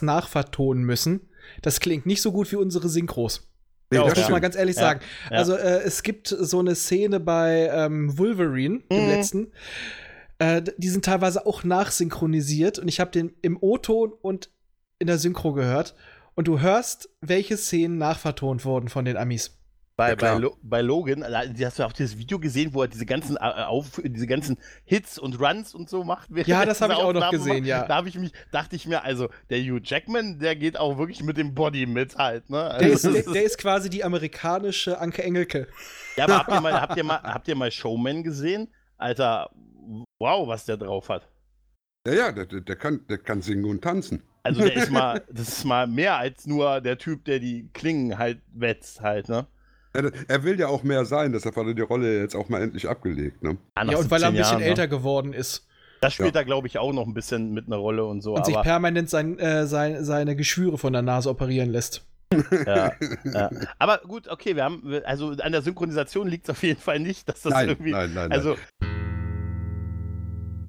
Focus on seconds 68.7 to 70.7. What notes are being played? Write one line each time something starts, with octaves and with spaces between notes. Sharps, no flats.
E2 G#2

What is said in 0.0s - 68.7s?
nachvertonen müssen, das klingt nicht so gut wie unsere Synchros. Nee, Ja, Das muss man ganz ehrlich sagen. ja. Also äh, es gibt so eine Szene bei ähm, Wolverine, dem Mhm. letzten. Äh, die sind teilweise auch nachsynchronisiert und ich habe den im O-Ton und in der Synchro gehört. Und du hörst, welche Szenen nachvertont wurden von den Amis. Bei, Ja, bei. Lo bei Logan, hast du auch dieses Video gesehen, wo er diese ganzen, äh, auf, diese ganzen Hits und Runs und so macht. Ja, das hab diese ich auch noch gesehen, macht. ja. Da habe ich mich, dachte ich mir, also der Hugh Jackman, der geht auch wirklich mit dem Body mit halt, ne? Also, Der ist, der, der ist quasi die amerikanische Anke Engelke. ja, aber habt ihr, mal, habt, ihr mal, habt ihr mal Showman gesehen? Alter, wow, was der drauf hat. Ja, ja, der, der, der, kann, der kann singen und tanzen. Also der ist mal, das ist mal mehr als nur der Typ, der die Klingen halt wetzt halt, ne? Er, er will ja auch mehr sein, deshalb hat er die Rolle jetzt auch mal endlich abgelegt. Ne? Nach Ja, und weil er ein 17 bisschen Jahren, ne? älter geworden ist Das spielt da, glaube ich, auch noch ein bisschen mit einer Rolle und so. und sich permanent sein, äh, sein, seine Geschwüre von der Nase operieren lässt. ja, ja. aber gut, okay, wir haben, also an der Synchronisation liegt es auf jeden Fall nicht, dass das nein, irgendwie. nein, nein, nein. Also,